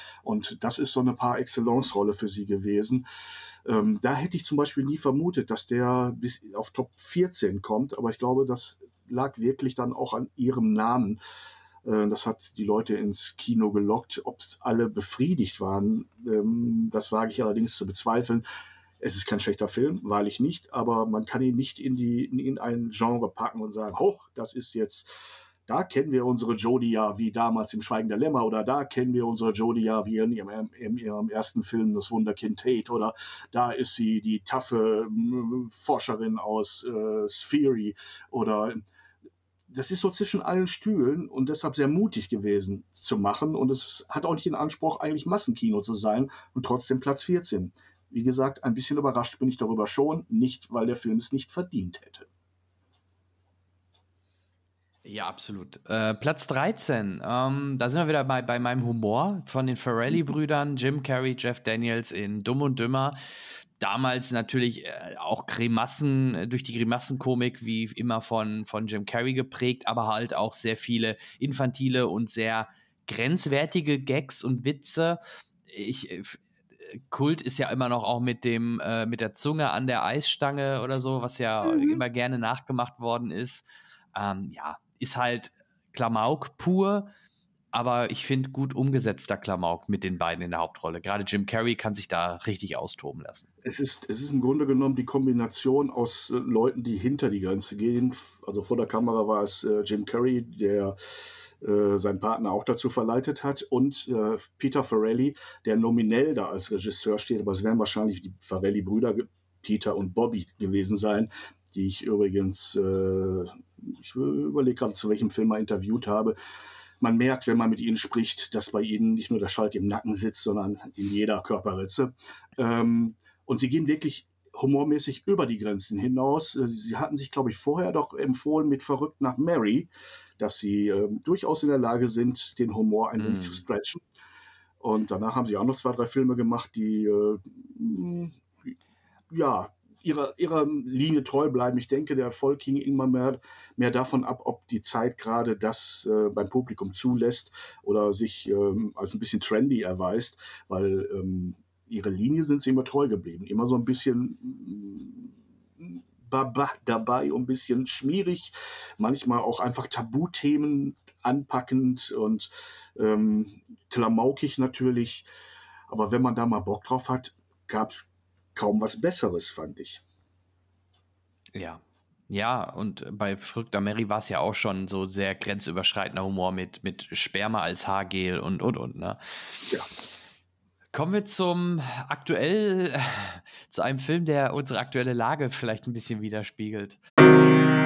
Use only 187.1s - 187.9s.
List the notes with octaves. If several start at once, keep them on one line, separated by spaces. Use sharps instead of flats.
C3 D#3 F#3